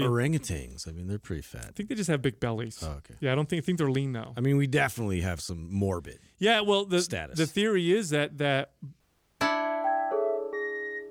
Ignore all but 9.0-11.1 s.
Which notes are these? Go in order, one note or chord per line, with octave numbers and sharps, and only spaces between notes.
D4 E4 E5 G#6 C#7
G5 G#6
G#4 A4 C#5
G#4 A#6